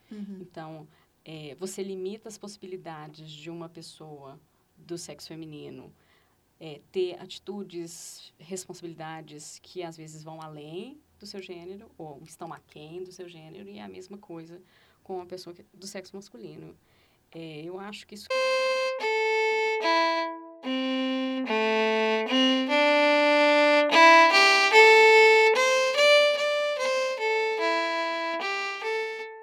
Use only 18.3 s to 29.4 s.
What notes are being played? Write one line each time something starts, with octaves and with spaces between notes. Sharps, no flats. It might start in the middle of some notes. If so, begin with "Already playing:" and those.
Already playing: C5
A4
E4
C4
A3
C4
D4
E4
G4
A4
C5
D5
D5
C5
A4
E4
G4
A4